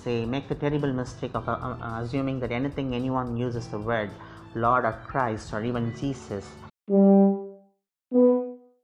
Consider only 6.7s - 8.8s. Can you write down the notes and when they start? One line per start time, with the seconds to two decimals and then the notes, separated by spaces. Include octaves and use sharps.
6.90 G3
8.13 B3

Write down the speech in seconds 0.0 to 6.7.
They make the terrible mistake of uh, uh, assuming that anything anyone uses the word Lord or Christ or even Jesus